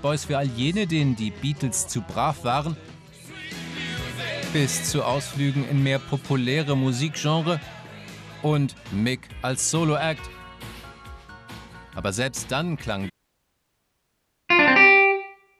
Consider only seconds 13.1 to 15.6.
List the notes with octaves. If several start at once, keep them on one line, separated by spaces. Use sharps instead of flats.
F4
D4
C4
G4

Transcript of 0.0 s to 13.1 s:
Boys für all jene, denen die Beatles zu brav waren, bis zu Ausflügen in mehr populäre Musikgenre und Mick als Solo-Act. Aber selbst dann klang